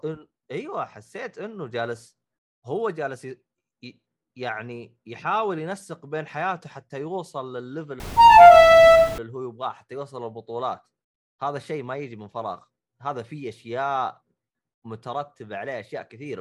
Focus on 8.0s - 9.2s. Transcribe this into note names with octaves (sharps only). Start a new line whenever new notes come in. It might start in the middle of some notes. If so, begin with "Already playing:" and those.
A#5
A5
F5
E5